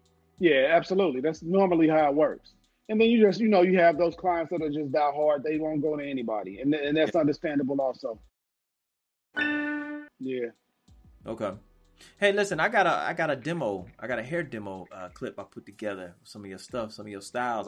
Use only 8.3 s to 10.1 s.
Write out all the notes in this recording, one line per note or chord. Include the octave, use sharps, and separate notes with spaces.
D4 F#6 A6 E7